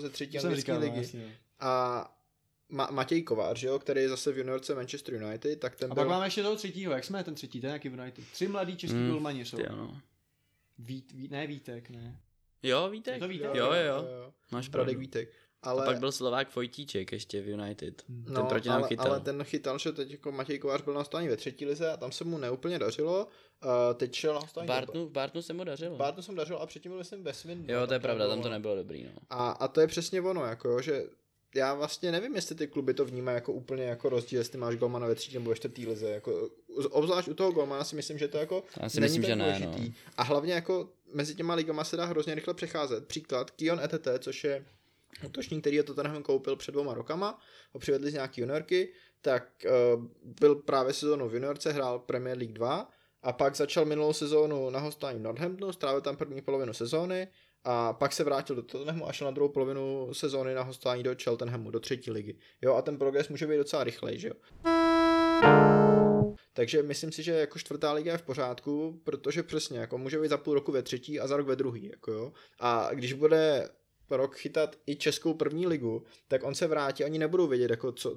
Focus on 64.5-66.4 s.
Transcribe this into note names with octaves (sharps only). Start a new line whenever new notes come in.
E4
D3 G#3 F4 A4 A#4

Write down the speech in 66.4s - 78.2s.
Takže myslím si, že jako čtvrtá liga je v pořádku, protože přesně, jako může být za půl roku ve třetí a za rok ve druhý, jako jo. A když bude rok chytat i českou první ligu, tak on se vrátí, oni nebudou vědět, jako co,